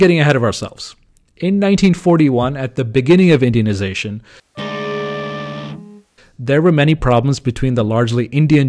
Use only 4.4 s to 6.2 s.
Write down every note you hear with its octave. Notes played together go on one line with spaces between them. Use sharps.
D2 G#3 D#4 G#4 C5 D5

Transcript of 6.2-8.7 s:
there were many problems between the largely Indian